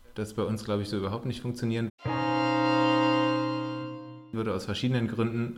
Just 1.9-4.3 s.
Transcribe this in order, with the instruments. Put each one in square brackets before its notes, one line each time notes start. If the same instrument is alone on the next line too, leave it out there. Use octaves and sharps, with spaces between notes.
[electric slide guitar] B2 G#5 [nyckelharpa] C#4 D#4 [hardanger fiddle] C5 F5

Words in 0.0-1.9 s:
das bei uns, glaube ich, so überhaupt nicht funktionieren